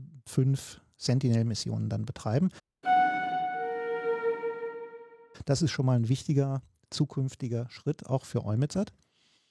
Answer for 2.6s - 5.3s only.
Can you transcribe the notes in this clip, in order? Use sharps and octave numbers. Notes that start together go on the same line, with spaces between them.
F#5
A#4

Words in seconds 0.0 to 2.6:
fünf Sentinel-Missionen dann betreiben.